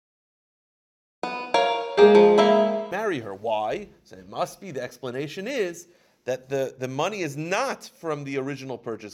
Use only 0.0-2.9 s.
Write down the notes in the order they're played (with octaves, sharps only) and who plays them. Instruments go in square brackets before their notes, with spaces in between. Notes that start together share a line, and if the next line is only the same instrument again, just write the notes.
[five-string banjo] B3
A#4 C#5 F5
[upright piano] G#3 G#4 [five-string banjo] A#3 G4
[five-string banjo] F3
A#3 E5 B5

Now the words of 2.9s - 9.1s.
marry her. Why? So it must be. The explanation is that the, the money is not from the original purchase.